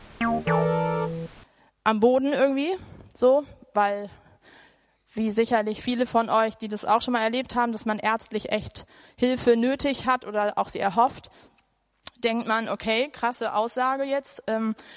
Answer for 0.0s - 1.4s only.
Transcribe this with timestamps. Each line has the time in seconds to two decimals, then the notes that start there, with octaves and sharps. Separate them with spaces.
0.21 D#2 A#3
0.47 E3 A4 A#4 D5